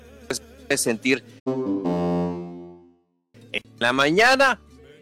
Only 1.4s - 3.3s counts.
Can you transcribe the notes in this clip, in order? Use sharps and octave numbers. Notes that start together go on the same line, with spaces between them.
C3
G2
F2